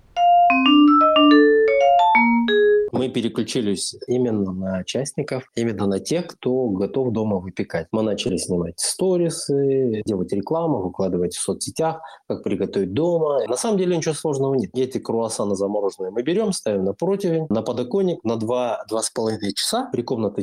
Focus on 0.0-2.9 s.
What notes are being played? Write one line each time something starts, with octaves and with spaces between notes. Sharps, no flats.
F5
C4
D4
E6
D#5
D4
A4
C#5
F5
A5
A#3
G#4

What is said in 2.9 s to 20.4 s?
Мы переключились именно на участников, именно на тех, кто готов дома выпекать. Мы начали снимать сторисы, делать рекламу, выкладывать в соцсетях, как приготовить дома. На самом деле ничего сложного нет. Эти круассаны замороженные мы берем, ставим на противень, на подоконник на 2-2,5 часа при комнатной